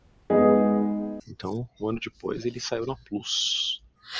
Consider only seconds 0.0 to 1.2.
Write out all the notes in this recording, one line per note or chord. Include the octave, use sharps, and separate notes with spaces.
G#3 B3 D#4 G#4